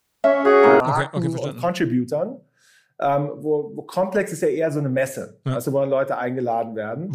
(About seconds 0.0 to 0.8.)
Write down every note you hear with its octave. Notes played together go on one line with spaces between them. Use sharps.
C#4 C#5 E5
F#4 G#4
A2 C3 A#3